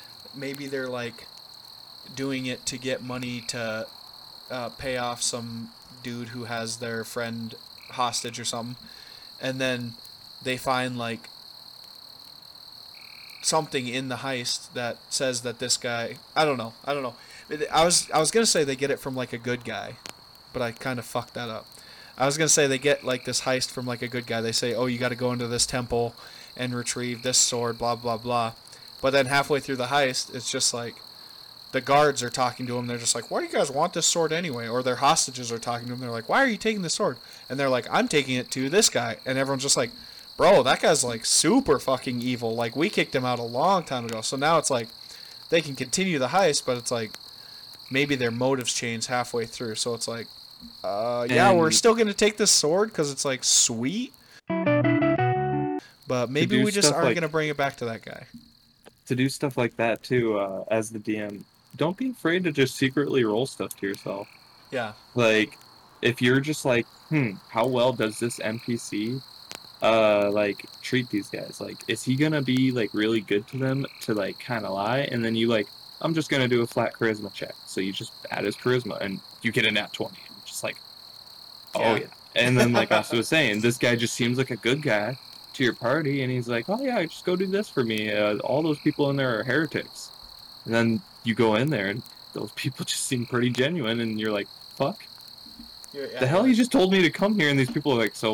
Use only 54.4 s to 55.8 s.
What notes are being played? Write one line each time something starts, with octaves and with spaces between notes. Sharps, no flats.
F#3 E4
B2 D4 D5
D4 E4 E5
C#2 E4 E5
B2 F#4 F#5
C#2
D4